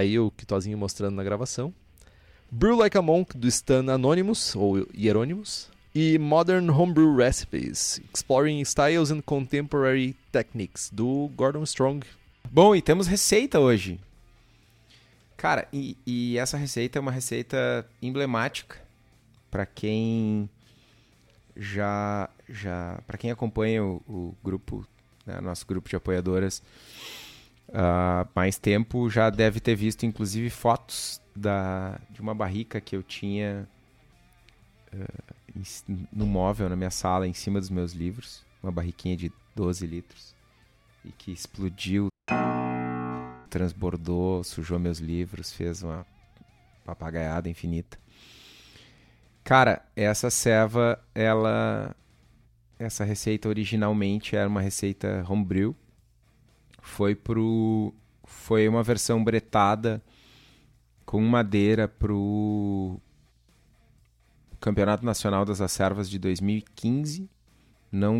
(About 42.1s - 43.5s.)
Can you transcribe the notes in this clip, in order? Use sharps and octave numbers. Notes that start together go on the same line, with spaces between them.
B1 D#7